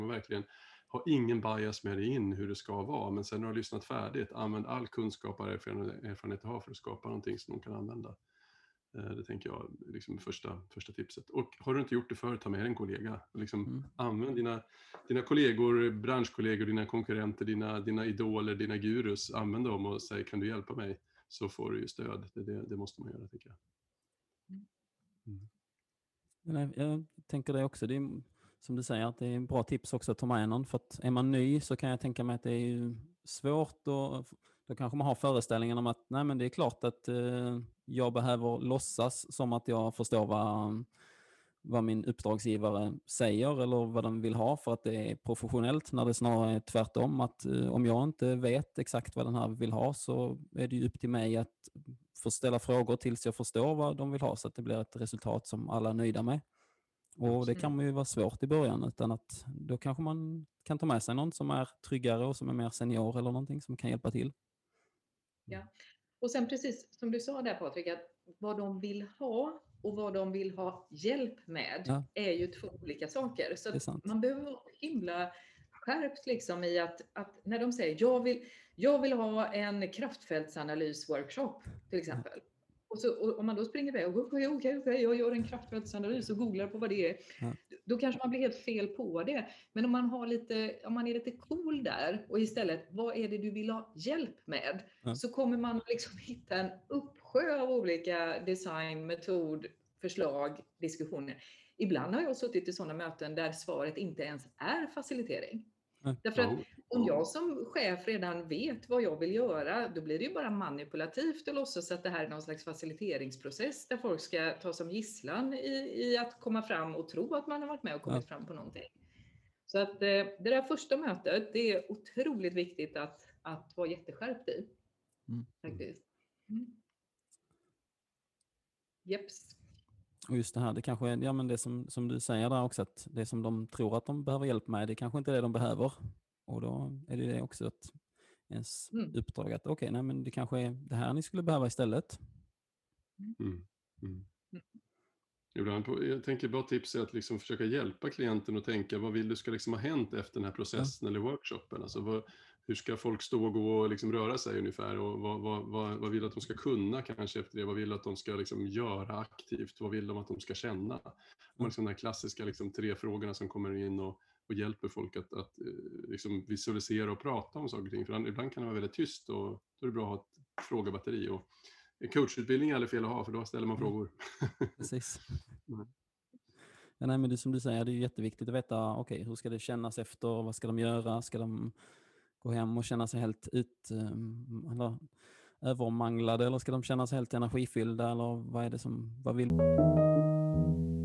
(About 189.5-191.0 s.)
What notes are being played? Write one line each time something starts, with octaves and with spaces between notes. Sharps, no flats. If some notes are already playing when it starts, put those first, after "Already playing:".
Already playing: E2
C#5
D#3 E5
D#5
D#3
E2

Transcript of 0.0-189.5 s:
Man verkligen ha ingen bias med dig in hur det ska vara, men sen när du har lyssnat färdigt, använd all kunskap och erfarenhet du har för att skapa någonting som de kan använda. Eh, det tänker jag är liksom första, första tipset. Och har du inte gjort det förut, ta med en kollega. Liksom, mm. Använd dina, dina kollegor, branschkollegor, dina konkurrenter, dina, dina idoler, dina gurus. Använd dem och säg kan du hjälpa mig? Så får du ju stöd. Det, det, det måste man göra tycker jag. Mm. Jag tänker det också. Det är som du säger, att det är en bra tips också att ta med någon. För att är man ny så kan jag tänka mig att det är svårt och då kanske man har föreställningen om att nej men det är klart att eh, jag behöver låtsas som att jag förstår vad, vad min uppdragsgivare säger eller vad de vill ha för att det är professionellt när det snarare är tvärtom. Att eh, om jag inte vet exakt vad den här vill ha så är det upp till mig att få ställa frågor tills jag förstår vad de vill ha så att det blir ett resultat som alla är nöjda med. Och Det kan ju vara svårt i början, utan att då kanske man kan ta med sig någon som är tryggare och som är mer senior eller någonting som kan hjälpa till. Ja, och sen precis som du sa där Patrik, att vad de vill ha och vad de vill ha hjälp med Ja. är ju två olika saker. Så man behöver vara himla skärpt liksom i att, att när de säger jag vill, jag vill ha en kraftfältsanalys-workshop till exempel. Och, så, och om man då springer iväg och okej, okej, okej, jag gör en kraftfältsanalys och googlar på vad det är. Ja. Då kanske man blir helt fel på det. Men om man, har lite, om man är lite cool där och istället, vad är det du vill ha hjälp med? Ja. Så kommer man liksom hitta en uppsjö av olika design, metod, förslag, diskussioner. Ibland har jag suttit i sådana möten där svaret inte ens är facilitering. Ja. Därför att Ja. om jag som chef redan vet vad jag vill göra, då blir det ju bara manipulativt att låtsas att det här är någon slags faciliteringsprocess där folk ska tas som gisslan i, i att komma fram och tro att man har varit med och kommit fram på någonting. Så att eh, det där första mötet, det är otroligt viktigt att, att vara jätteskärpt i. Mm. Faktiskt. Mm. Jeps. Och just det här, det kanske är, ja men det som, som du säger där också, att det som de tror att de behöver hjälp med, det kanske inte är det de behöver. Och då är det det också att ens Mm. uppdrag att okej, nej men det kanske är det här ni skulle behöva istället. Mm. Mm. Ibland på, jag tänker bara tips är att liksom försöka hjälpa klienten att tänka vad vill du ska liksom ha hänt efter den här processen eller workshopen? Alltså vad, hur ska folk stå och gå och liksom röra sig ungefär? Och vad, vad, vad, vad vill att de ska kunna kanske efter det? Vad vill du att de ska liksom göra aktivt? Vad vill de att de ska känna? Och liksom de här klassiska liksom tre frågorna som kommer in och, och hjälper folk att, att eh, liksom visualisera och prata om saker och ting. För ibland kan det vara väldigt tyst och då är det bra att ha ett frågebatteri. Och coachutbildning är aldrig fel att ha för då ställer man Mm. frågor. Precis. Mm. Ja, nej, men det, som du säger, det är jätteviktigt att veta okej, hur ska det kännas efter, vad ska de göra, ska de gå hem och känna sig helt ut, um, eller, övermanglade eller ska de känna sig helt energifyllda eller vad, är det som, vad vill